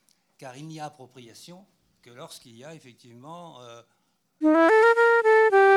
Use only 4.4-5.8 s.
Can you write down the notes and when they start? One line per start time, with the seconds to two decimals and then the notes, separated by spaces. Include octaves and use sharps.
4.42 D#4
4.55 E4
4.69 A4
4.83 A#4
4.96 A#4
5.23 A4
5.51 G4